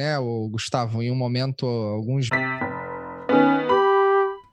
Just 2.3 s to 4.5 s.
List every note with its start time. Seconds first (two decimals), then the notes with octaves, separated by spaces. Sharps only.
2.31 C3 A6 B6
2.61 F1
3.29 D#3 B3 C#4
3.69 G4 B5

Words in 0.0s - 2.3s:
né, o Gustavo, em um momento alguns